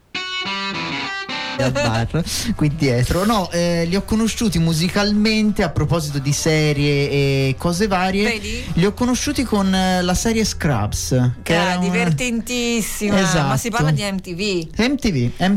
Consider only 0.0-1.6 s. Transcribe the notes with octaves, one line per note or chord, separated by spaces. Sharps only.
F#4
G3
F2 E3
C#3 B3
G4
C4 D4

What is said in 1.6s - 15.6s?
al bar, qui dietro. No, eh, li ho conosciuti musicalmente a proposito di serie e cose varie. Vedi? Li ho conosciuti con eh, la serie Scrubs. Che Ah, era divertentissima, Esatto. ma si parla di MTV. MTV. MTV.